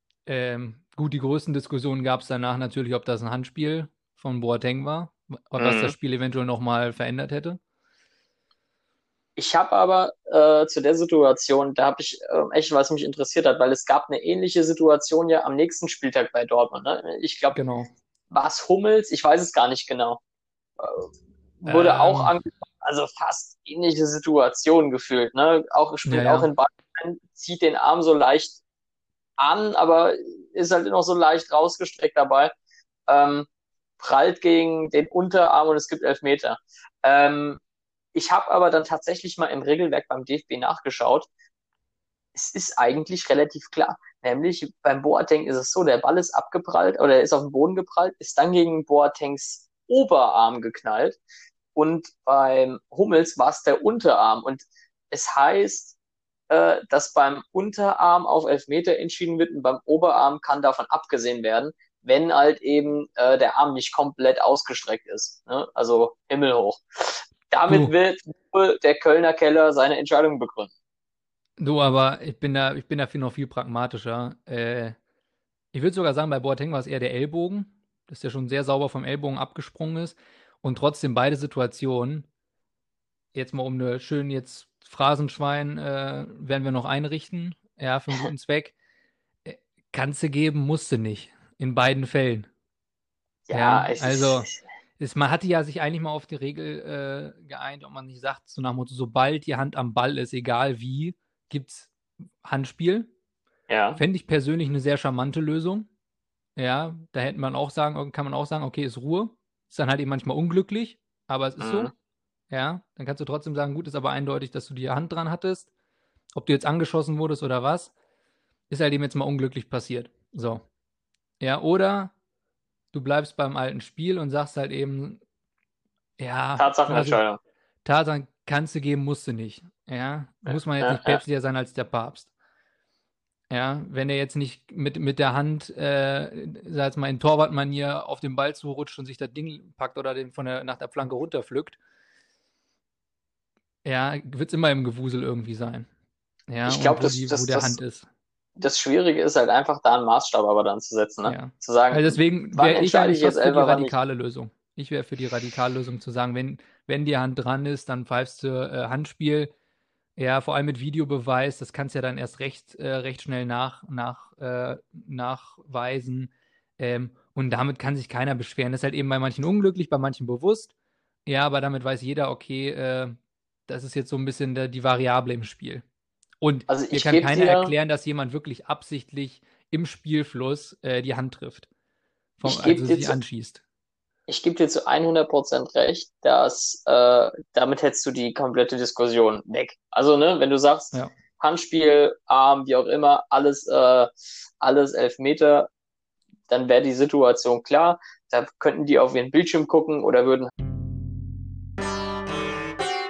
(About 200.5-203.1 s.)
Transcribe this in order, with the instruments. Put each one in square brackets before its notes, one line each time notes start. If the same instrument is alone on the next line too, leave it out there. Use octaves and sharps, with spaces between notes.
[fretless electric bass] F#1 C3
[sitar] B2 D4 [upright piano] G3
[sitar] D#2 D3
[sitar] C4 F#4 [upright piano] G4 F#5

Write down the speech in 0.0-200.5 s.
Ähm, gut, die größten Diskussionen gab es danach natürlich, ob das ein Handspiel von Boateng war, was mhm. das Spiel eventuell nochmal verändert hätte. Ich habe aber äh, zu der Situation, da habe ich äh, echt, was mich interessiert hat, weil es gab eine ähnliche Situation ja am nächsten Spieltag bei Dortmund. Ne? Ich glaube, genau. war es Hummels? Ich weiß es gar nicht genau. Äh, wurde ähm, auch angesprochen, also fast ähnliche Situation gefühlt. Ne? Auch spielt ja, auch in Bayern, zieht den Arm so leicht an, aber ist halt noch so leicht rausgestreckt dabei. Ähm, prallt gegen den Unterarm und es gibt Elfmeter. Ähm, ich habe aber dann tatsächlich mal im Regelwerk beim DFB nachgeschaut. Es ist eigentlich relativ klar. Nämlich beim Boateng ist es so, der Ball ist abgeprallt oder er ist auf den Boden geprallt, ist dann gegen Boatengs Oberarm geknallt. Und beim Hummels war es der Unterarm. Und es heißt, äh, dass beim Unterarm auf Elfmeter entschieden wird und beim Oberarm kann davon abgesehen werden, wenn halt eben äh, der Arm nicht komplett ausgestreckt ist. Ne? Also himmelhoch. Damit du. wird wohl der Kölner Keller seine Entscheidung begründen. Du, aber ich bin da, ich bin dafür noch viel pragmatischer. Äh, ich würde sogar sagen, bei Boateng war es eher der Ellbogen, dass der schon sehr sauber vom Ellbogen abgesprungen ist. Und trotzdem beide Situationen, jetzt mal um eine schön jetzt Phrasenschwein, äh, werden wir noch einrichten, ja, für einen guten Zweck. Äh, kannst du geben, musste nicht. In beiden Fällen. Ja, ja also ist, man hatte ja sich eigentlich mal auf die Regel äh, geeint, ob man nicht sagt, so nach dem Motto, sobald die Hand am Ball ist, egal wie, gibt es Handspiel. Ja. Fände ich persönlich eine sehr charmante Lösung. Ja, da hätte man auch sagen, kann man auch sagen, okay, ist Ruhe. Ist dann halt eben manchmal unglücklich, aber es ist mhm. so. Ja, dann kannst du trotzdem sagen, gut, ist aber eindeutig, dass du die Hand dran hattest. Ob du jetzt angeschossen wurdest oder was, ist halt eben jetzt mal unglücklich passiert. So. Ja, oder du bleibst beim alten Spiel und sagst halt eben, ja. Tatsachenentscheidung. Tatsachen kannst du geben, musst du nicht. Ja, muss man jetzt ja, nicht päpstlicher ja. sein als der Papst. Ja, wenn er jetzt nicht mit, mit der Hand, äh, sag jetzt mal, in Torwartmanier auf den Ball zurutscht und sich das Ding packt oder den von der, nach der Flanke runterpflückt, ja, wird es immer im Gewusel irgendwie sein. Ja, ich glaube, das, das, wo der das, Hand ist das Schwierige ist halt einfach, da einen Maßstab aber dann zu setzen, ne? Ja. Zu sagen, also deswegen wäre ich eigentlich jetzt für die radikale Lösung. Ich wäre für die radikale Lösung zu sagen, wenn, wenn die Hand dran ist, dann pfeifst du äh, Handspiel. Ja, vor allem mit Videobeweis, das kannst du ja dann erst recht, äh, recht schnell nach, nach, äh, nachweisen. Ähm, und damit kann sich keiner beschweren. Das ist halt eben bei manchen unglücklich, bei manchen bewusst. Ja, aber damit weiß jeder, okay, äh, das ist jetzt so ein bisschen der, die Variable im Spiel. Und also mir kann keiner erklären, dass jemand wirklich absichtlich im Spielfluss äh, die Hand trifft. Vom, also sie zu, anschießt. Ich gebe dir zu 100% recht, dass äh, damit hättest du die komplette Diskussion weg. Also, ne, wenn du sagst, ja. Handspiel, Arm, wie auch immer, alles, äh, alles Elfmeter, dann wäre die Situation klar. da könnten die auf ihren Bildschirm gucken oder würden